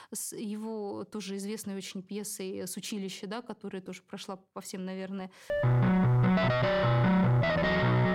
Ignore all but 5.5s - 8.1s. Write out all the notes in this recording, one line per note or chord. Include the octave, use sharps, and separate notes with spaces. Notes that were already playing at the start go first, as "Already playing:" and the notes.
Already playing: D5
B2
F#3
B2
F#3
E5
B2
D#5
F#3 D5
B2
F#3
B2
E2 E5
D#5
D5
F#3 D#5
B2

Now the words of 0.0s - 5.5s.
с его тоже известной очень пьесой «С училища», да, которая тоже прошла по всем, наверное,